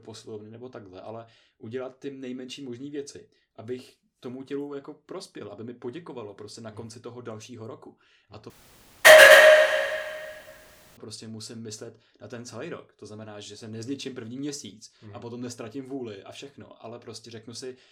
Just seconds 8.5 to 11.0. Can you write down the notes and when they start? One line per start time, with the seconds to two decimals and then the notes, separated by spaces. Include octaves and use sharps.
9.05 D#5
9.18 C#5
9.30 D#5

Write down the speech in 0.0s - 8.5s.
poslovny nebo takhle, ale udělat ty nejmenší možné věci, abych tomu tělu jako prospěl, aby mi poděkovalo prostě na konci toho dalšího roku. A to